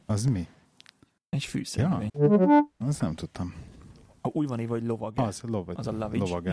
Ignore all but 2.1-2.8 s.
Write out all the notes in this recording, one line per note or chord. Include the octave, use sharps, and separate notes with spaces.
D3
G#3
F#3
D4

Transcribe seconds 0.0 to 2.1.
Az mi? Egy Ja, fűszermény.